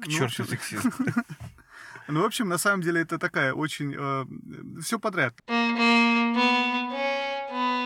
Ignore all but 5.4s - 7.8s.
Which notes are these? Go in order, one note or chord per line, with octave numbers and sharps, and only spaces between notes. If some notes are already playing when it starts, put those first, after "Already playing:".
A#3
A#3
B3
C#4
B3